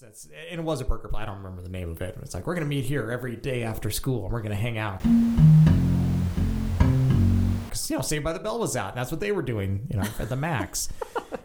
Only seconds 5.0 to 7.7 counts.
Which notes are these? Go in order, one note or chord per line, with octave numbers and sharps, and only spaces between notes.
A#3
D#3
F1
F1
C3
F#1